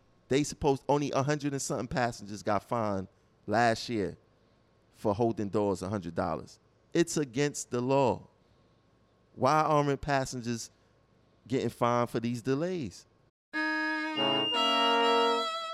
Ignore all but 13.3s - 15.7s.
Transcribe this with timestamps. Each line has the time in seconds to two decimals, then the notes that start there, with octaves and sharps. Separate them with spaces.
13.54 D#4 G#6
14.16 A2 C#3 F7
14.54 A#3 C#4 A#4 E5
15.02 E5